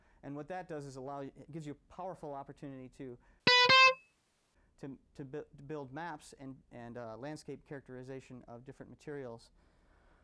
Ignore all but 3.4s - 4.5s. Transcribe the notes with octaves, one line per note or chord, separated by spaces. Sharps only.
B4
C5